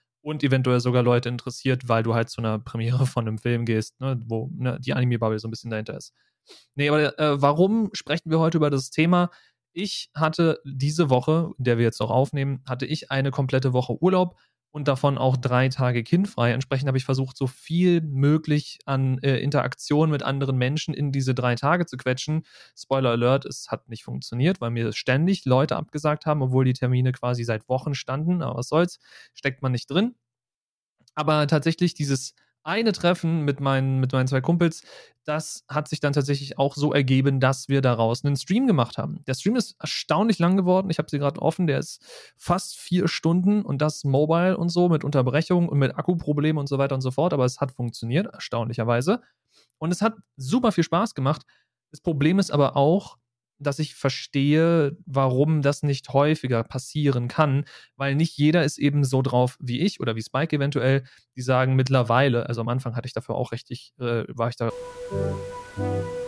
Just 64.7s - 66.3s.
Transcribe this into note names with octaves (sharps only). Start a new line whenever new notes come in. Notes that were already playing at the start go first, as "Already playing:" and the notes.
Already playing: B4
F#2 D3 G3
G2 E3 B3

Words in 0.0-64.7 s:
Und eventuell sogar Leute interessiert, weil du halt zu einer Premiere von einem Film gehst, ne, wo ne, die Anime-Bubble so ein bisschen dahinter ist. Nee, aber äh, warum sprechen wir heute über das Thema? Ich hatte diese Woche, in der wir jetzt noch aufnehmen, hatte ich eine komplette Woche Urlaub und davon auch drei Tage kindfrei. Entsprechend habe ich versucht, so viel möglich an äh, Interaktion mit anderen Menschen in diese drei Tage zu quetschen. Spoiler Alert, es hat nicht funktioniert, weil mir ständig Leute abgesagt haben, obwohl die Termine quasi seit Wochen standen. Aber was soll's, steckt man nicht drin. Aber tatsächlich dieses eine Treffen mit meinen, mit meinen zwei Kumpels, das hat sich dann tatsächlich auch so ergeben, dass wir daraus einen Stream gemacht haben. Der Stream ist erstaunlich lang geworden. Ich habe sie gerade offen. Der ist fast vier Stunden und das mobile und so mit Unterbrechungen und mit Akkuproblemen und so weiter und so fort. Aber es hat funktioniert, erstaunlicherweise. Und es hat super viel Spaß gemacht. Das Problem ist aber auch, dass ich verstehe, warum das nicht häufiger passieren kann, weil nicht jeder ist eben so drauf wie ich oder wie Spike eventuell, die sagen mittlerweile, also am Anfang hatte ich dafür auch richtig, äh, war ich da